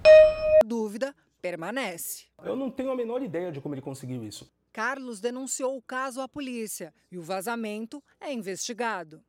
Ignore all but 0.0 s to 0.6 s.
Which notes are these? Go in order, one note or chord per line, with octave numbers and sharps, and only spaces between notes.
D#5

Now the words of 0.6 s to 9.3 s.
dúvida permanece. Eu não tenho a menor ideia de como ele conseguiu isso. Carlos denunciou o caso à polícia e o vazamento é investigado.